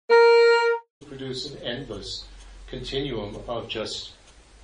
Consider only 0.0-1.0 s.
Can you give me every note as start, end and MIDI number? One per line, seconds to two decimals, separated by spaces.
0.09 0.72 70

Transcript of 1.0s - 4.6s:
produce an endless continuum of just